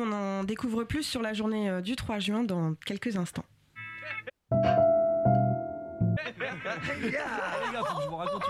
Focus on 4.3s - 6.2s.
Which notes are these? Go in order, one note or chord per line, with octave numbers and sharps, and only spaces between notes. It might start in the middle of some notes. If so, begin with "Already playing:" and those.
B2 G3 D4 E5
F5
E5
B2 G3 D4 F5
A2 F3